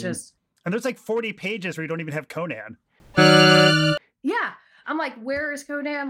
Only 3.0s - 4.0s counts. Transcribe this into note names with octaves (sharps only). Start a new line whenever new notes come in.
D#3 F#3 D5 F6 F#6